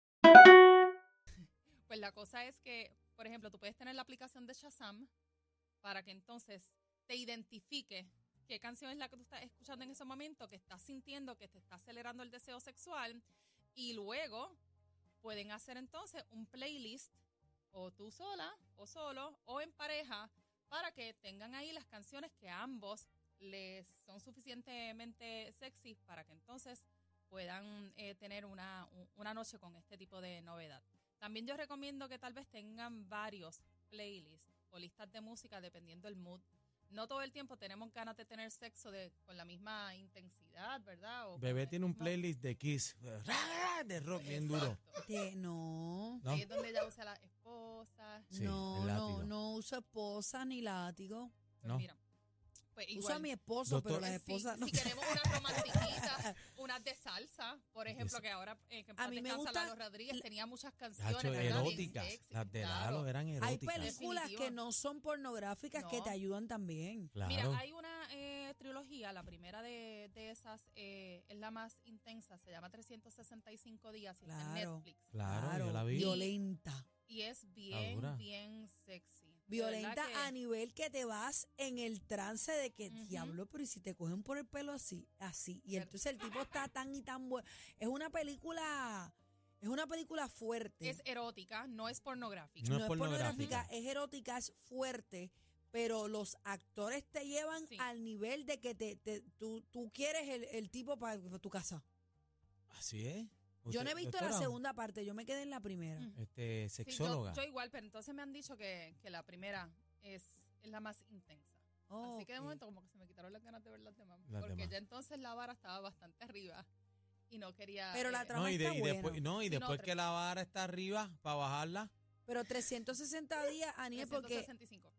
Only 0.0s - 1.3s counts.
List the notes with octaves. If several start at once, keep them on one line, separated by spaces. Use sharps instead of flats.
E4
F#5
F#4